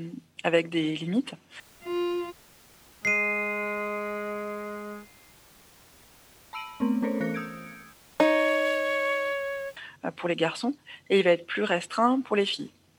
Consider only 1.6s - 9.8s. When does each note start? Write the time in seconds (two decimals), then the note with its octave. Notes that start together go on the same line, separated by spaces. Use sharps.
1.84 F4
3.05 G#3 C7 D#7
6.53 A5 B5 E6 D7 D#7 F#7
6.80 A3 B3 C4
7.02 A3 C#4 A4 A#4 C5 C#5
7.20 E3 C5 F#6 A#6 C#7
7.34 D#6 E6 G6 G#6 C#7 D7
8.20 D#4 C#5